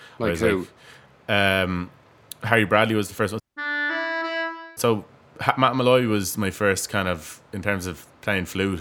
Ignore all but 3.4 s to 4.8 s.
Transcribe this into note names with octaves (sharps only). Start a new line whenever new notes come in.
D4
E4
E4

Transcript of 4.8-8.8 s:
So Matt Molloy was my first kind of in terms of playing flute.